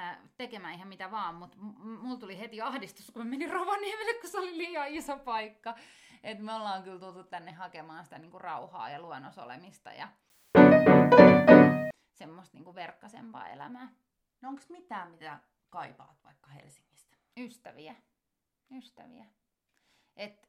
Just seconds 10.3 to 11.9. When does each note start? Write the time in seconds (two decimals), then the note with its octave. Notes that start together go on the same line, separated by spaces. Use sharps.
10.55 D3 F#3 B3 D4
10.71 D#5
10.86 D3 F#3 B3 D4
11.12 B4
11.17 D3 F#3 B3 D4 D5
11.27 D5
11.47 D3 F#3 B3 D4 D#5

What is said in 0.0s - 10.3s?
tekemään ihan mitä vaan, mutta mulla tuli heti ahdistus, kun mä menin Rovaniemelle, kun se oli liian iso paikka. Et me ollaan kyllä tultu tänne hakemaan sitä niinku rauhaa ja luonnosolemista ja